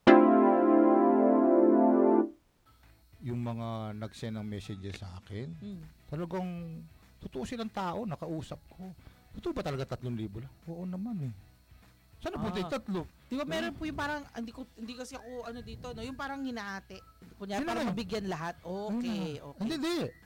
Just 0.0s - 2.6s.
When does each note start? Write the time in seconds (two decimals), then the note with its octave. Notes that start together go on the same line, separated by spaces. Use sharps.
0.07 A3 C4 D4 E4 F4 G4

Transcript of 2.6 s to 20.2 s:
yung mga nag-send ng messages sa akin, Mm. talagang totoo silang tao, nakausap ko. Totoo ba talaga 3,000 lang? Oo naman eh. Sana po Ah. tayo tatlo? Di ba meron po yung parang, hindi, ko, hindi kasi ako ano dito, no? yung parang hinahati. Kunya, Sino parang mabigyan lahat. Okay, okay. Hindi, hindi.